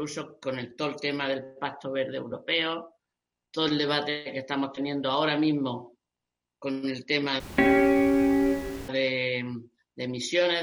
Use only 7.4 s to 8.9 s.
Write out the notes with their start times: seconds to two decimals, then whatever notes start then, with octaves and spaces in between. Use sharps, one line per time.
7.58 C#4 G4